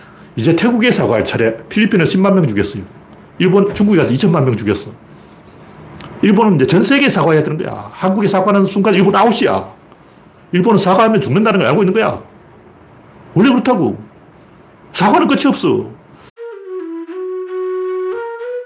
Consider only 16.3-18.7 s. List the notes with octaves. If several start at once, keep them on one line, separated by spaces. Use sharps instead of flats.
A#4
G4
F#4
E4
E4
F#4
F#4
A#4
A#4
B4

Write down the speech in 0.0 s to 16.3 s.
이제 태국에 사과할 차례. 필리핀은 10만 명 죽였어요. 일본, 중국이 가서 2천만 명 죽였어. 일본은 이제 전 세계에 사과해야 되는 거야. 한국에 사과하는 순간 일본 아웃이야. 일본은 사과하면 죽는다는 걸 알고 있는 거야. 원래 그렇다고. 사과는 끝이 없어.